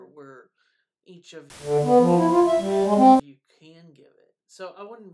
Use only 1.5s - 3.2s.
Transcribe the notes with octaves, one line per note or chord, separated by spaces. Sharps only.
D3
B3
F3
E4
F4
E5
G3
G#3
C4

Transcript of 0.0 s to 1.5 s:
mm-hmm. where each of